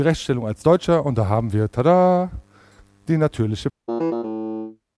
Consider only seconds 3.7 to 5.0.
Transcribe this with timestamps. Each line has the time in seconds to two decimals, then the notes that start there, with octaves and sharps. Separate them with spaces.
3.88 A#2
4.00 E3
4.11 A#2
4.23 A2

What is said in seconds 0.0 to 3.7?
Rechtsstellung als Deutscher und da haben wir, tada, die natürliche